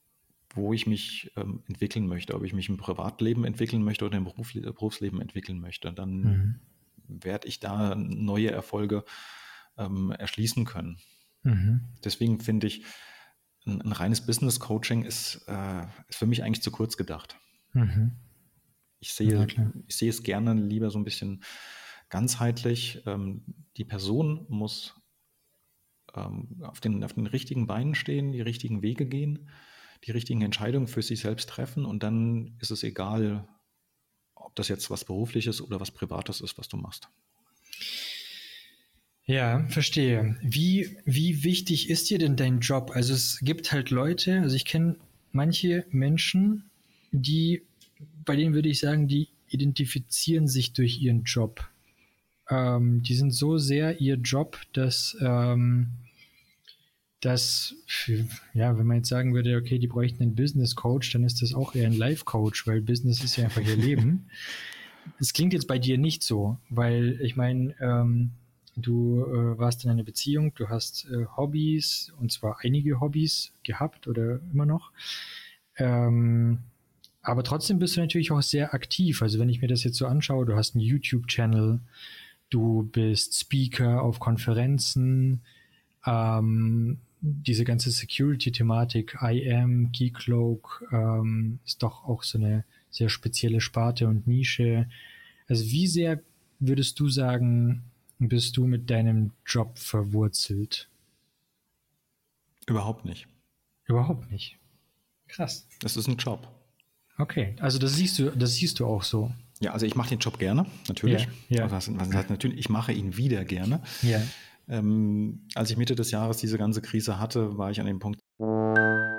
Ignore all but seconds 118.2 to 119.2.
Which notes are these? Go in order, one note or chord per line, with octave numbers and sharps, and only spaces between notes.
A2
G6